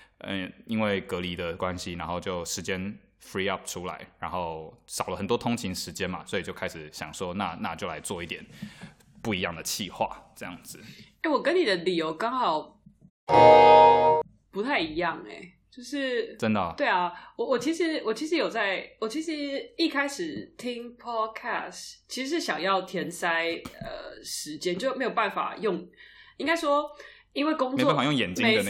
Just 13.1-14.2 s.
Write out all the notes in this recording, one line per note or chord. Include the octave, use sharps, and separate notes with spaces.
D#2 B2 D#4 G#4 A#4 A#5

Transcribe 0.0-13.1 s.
嗯、因为隔离的关系，然后就时间 free up 出来，然后少了很多通勤时间嘛，所以就开始想说，那那就来做一点 不一样的企划这样子。哎、我跟你的理由刚好